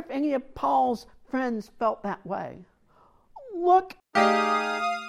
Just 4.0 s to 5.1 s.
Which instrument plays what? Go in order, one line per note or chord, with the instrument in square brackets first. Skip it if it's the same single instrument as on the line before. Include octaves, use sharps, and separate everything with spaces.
[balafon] A3 D5 D#5 [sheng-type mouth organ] D#4 G#4 [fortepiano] G4 [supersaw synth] F5 D#6